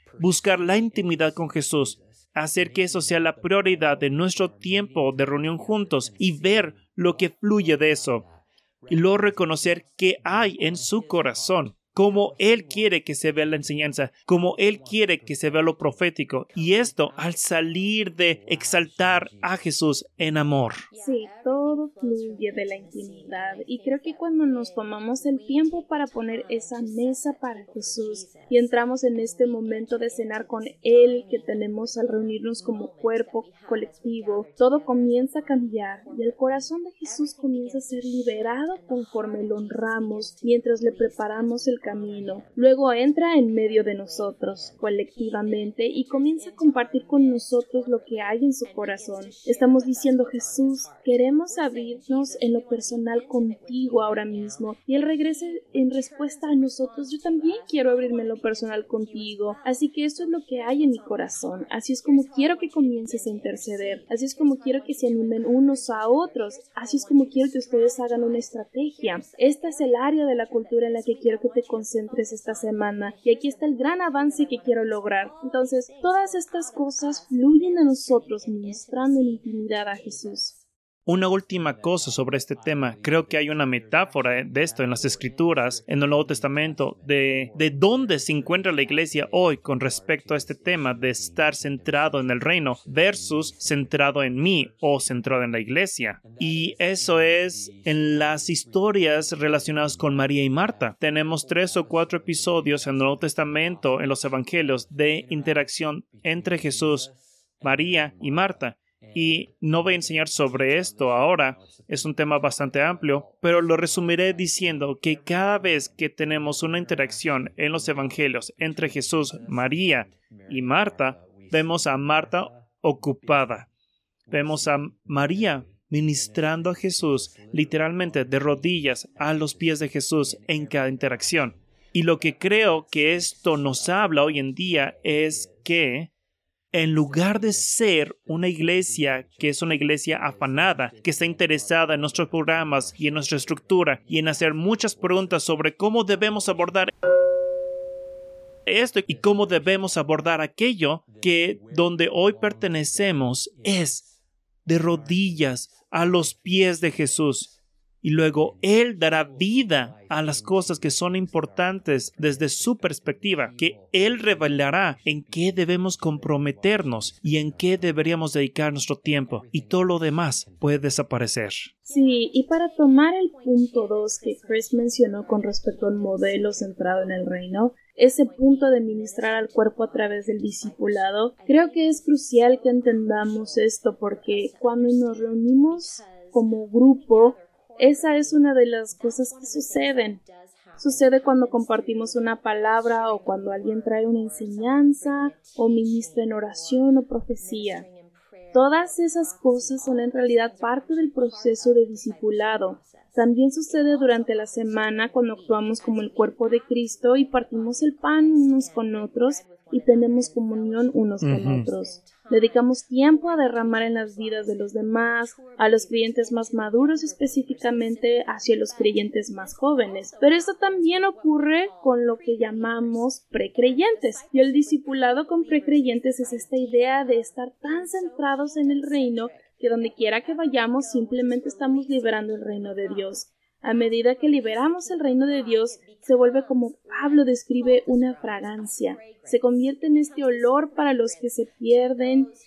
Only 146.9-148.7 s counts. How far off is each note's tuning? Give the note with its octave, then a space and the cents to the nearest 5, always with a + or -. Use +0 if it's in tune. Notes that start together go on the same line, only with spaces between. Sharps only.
F#4 +0 C#5 -45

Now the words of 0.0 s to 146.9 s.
buscar la intimidad con Jesús, hacer que eso sea la prioridad de nuestro tiempo de reunión juntos y ver lo que fluye de eso. Y luego reconocer qué hay en su corazón como Él quiere que se vea la enseñanza, como Él quiere que se vea lo profético. Y esto al salir de exaltar a Jesús en amor. Sí, todo fluye de la intimidad. Y creo que cuando nos tomamos el tiempo para poner esa mesa para Jesús y entramos en este momento de cenar con Él que tenemos al reunirnos como cuerpo colectivo, todo comienza a cambiar y el corazón de Jesús comienza a ser liberado conforme lo honramos mientras le preparamos el camino. Luego entra en medio de nosotros, colectivamente, y comienza a compartir con nosotros lo que hay en su corazón. Estamos diciendo, Jesús, queremos abrirnos en lo personal contigo ahora mismo. Y Él regrese en respuesta a nosotros, yo también quiero abrirme en lo personal contigo. Así que eso es lo que hay en mi corazón. Así es como quiero que comiences a interceder. Así es como quiero que se animen unos a otros. Así es como quiero que ustedes hagan una estrategia. Esta es el área de la cultura en la que quiero que te concentres esta semana. Y aquí está el gran avance que quiero lograr. Entonces, todas estas cosas fluyen a nosotros ministrando en intimidad a Jesús. Una última cosa sobre este tema. Creo que hay una metáfora de esto en las escrituras, en el Nuevo Testamento, de, de dónde se encuentra la iglesia hoy con respecto a este tema de estar centrado en el reino versus centrado en mí o centrado en la iglesia. Y eso es en las historias relacionadas con María y Marta. Tenemos tres o cuatro episodios en el Nuevo Testamento, en los Evangelios, de interacción entre Jesús, María y Marta. Y no voy a enseñar sobre esto ahora, es un tema bastante amplio, pero lo resumiré diciendo que cada vez que tenemos una interacción en los Evangelios entre Jesús, María y Marta, vemos a Marta ocupada. Vemos a María ministrando a Jesús literalmente de rodillas a los pies de Jesús en cada interacción. Y lo que creo que esto nos habla hoy en día es que en lugar de ser una iglesia que es una iglesia afanada, que está interesada en nuestros programas y en nuestra estructura y en hacer muchas preguntas sobre cómo debemos abordar